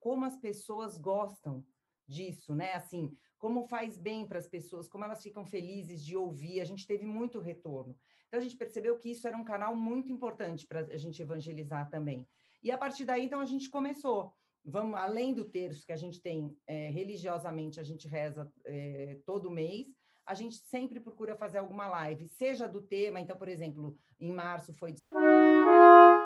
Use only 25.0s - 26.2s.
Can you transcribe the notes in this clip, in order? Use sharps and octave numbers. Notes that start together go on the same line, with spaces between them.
D#4 F#4
F4 G#4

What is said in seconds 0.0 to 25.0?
como as pessoas gostam disso, né? Assim, como faz bem para as pessoas, como elas ficam felizes de ouvir. A gente teve muito retorno. Então a gente percebeu que isso era um canal muito importante para a gente evangelizar também. E a partir daí, então, a gente começou. Vamos além do terço que a gente tem é, religiosamente, a gente reza é, todo mês a gente sempre procura fazer alguma live, seja do tema, então, por exemplo, em março foi de